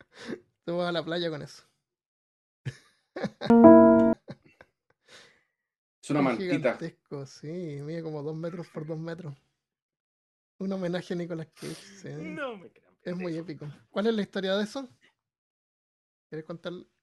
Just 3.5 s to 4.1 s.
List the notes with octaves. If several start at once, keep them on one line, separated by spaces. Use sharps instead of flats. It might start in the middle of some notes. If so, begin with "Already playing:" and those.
Already playing: A#3
E4